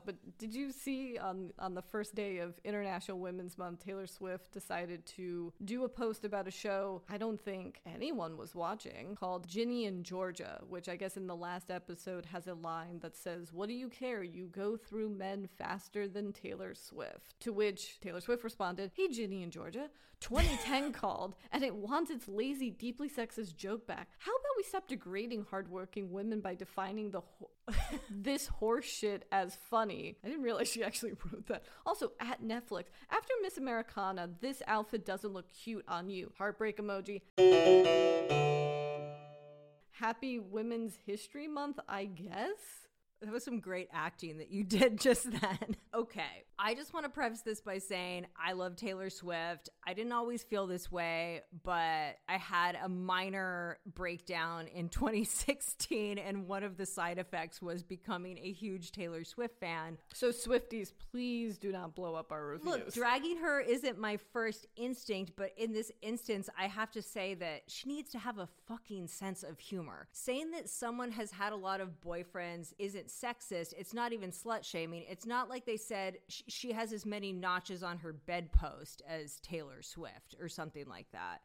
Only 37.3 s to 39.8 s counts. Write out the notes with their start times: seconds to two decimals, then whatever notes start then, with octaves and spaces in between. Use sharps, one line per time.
37.38 F#3
37.52 E3
37.65 F#3
37.84 E3
38.30 D3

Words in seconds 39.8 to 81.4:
Happy Women's History Month, I guess. That was some great acting that you did just then. Okay. I just want to preface this by saying I love Taylor Swift. I didn't always feel this way, but I had a minor breakdown in 2016, and one of the side effects was becoming a huge Taylor Swift fan. So, Swifties, please do not blow up our reviews. Look, dragging her isn't my first instinct, but in this instance, I have to say that she needs to have a fucking sense of humor. Saying that someone has had a lot of boyfriends isn't sexist. It's not even slut shaming. It's not like they said sh- she has as many notches on her bedpost as Taylor Swift or something like that.